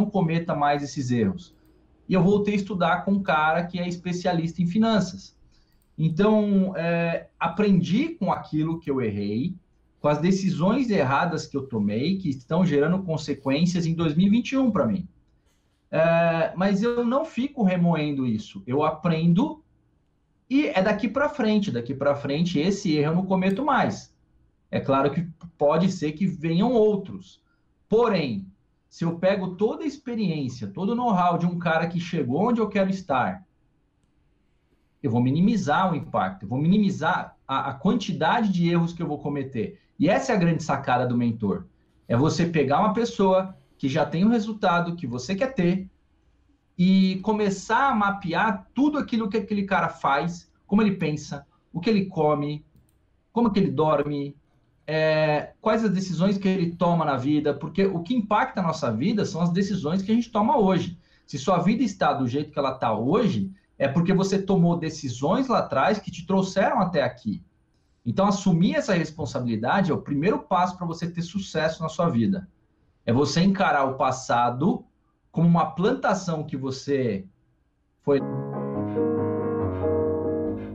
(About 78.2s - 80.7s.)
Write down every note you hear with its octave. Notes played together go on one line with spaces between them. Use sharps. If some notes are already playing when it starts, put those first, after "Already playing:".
Already playing: C#3 G#3 C#4 G#4 B4
C#3
G#3 C#4 G#4 B4
G#2
D#3 A#3
G#2
D#3 A#3
F#2
D#3 A#3 D#4 G#4
F#2
D#3 A#3 D#4 G#4
G#1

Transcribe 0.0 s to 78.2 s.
cometa mais esses erros? E eu voltei a estudar com um cara que é especialista em finanças. Então, é, aprendi com aquilo que eu errei, com as decisões erradas que eu tomei, que estão gerando consequências em 2021 para mim. É, mas eu não fico remoendo isso. Eu aprendo e é daqui para frente. Daqui para frente, esse erro eu não cometo mais. É claro que pode ser que venham outros. Porém, se eu pego toda a experiência, todo o know-how de um cara que chegou onde eu quero estar, eu vou minimizar o impacto, eu vou minimizar a, a, quantidade de erros que eu vou cometer. E essa é a grande sacada do mentor. É você pegar uma pessoa que já tem o resultado que você quer ter e começar a mapear tudo aquilo que aquele cara faz, como ele pensa, o que ele come, como que ele dorme, é, quais as decisões que ele toma na vida, porque o que impacta a nossa vida são as decisões que a gente toma hoje. Se sua vida está do jeito que ela está hoje, é porque você tomou decisões lá atrás que te trouxeram até aqui. Então, assumir essa responsabilidade é o primeiro passo para você ter sucesso na sua vida. É você encarar o passado como uma plantação que você foi